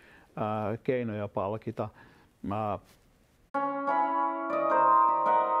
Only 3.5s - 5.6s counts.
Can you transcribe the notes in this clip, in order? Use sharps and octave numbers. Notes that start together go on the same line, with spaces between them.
C#4
C#4 E4 B5
D5 D#5
A#4 C5
G4
A#4 D#5 E5 F#5